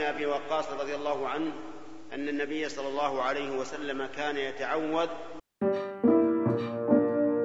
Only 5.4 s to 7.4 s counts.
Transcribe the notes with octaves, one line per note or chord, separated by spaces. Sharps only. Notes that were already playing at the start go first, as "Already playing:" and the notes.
G3
A#3 E4
A#2
A#3 D4